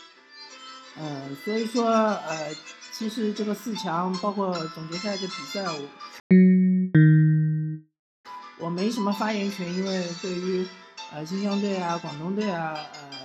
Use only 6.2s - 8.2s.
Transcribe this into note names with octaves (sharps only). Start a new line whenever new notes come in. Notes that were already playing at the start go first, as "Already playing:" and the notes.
F#3
D#3